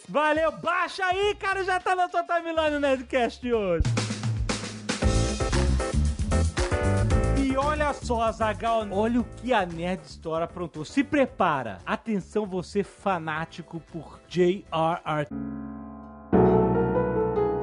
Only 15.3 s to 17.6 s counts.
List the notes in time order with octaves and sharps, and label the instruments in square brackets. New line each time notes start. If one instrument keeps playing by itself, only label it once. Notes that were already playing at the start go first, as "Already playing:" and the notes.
Already playing: [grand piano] D2 C#3
C2 B2 F#3 A3 G#4
A4
A#4
B4
A4
G#4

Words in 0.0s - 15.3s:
Valeu, baixa aí, cara, já tá na sua timeline o Nerdcast de hoje. E olha só, Zagal, olha o que a Nerd Store aprontou. Se prepara. Atenção, você fanático por J.R.R.